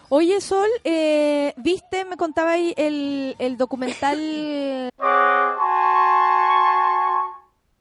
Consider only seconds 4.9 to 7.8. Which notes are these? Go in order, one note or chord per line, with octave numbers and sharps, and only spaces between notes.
C4 G#4 C#5 D#5 F#5 D6
F#4 G#5 A5 C6 C#6